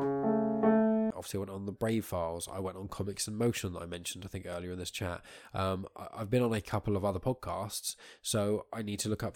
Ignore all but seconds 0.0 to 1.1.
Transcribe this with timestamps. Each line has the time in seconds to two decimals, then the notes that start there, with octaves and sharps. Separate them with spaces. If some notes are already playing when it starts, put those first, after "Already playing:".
Already playing: C#3
0.23 A3
0.63 A3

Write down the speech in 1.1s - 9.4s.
Obviously, I went on the Brave Files. I went on Comics in Motion that I mentioned, I think, earlier in this chat. Um, I've been on a couple of other podcasts, so I need to look up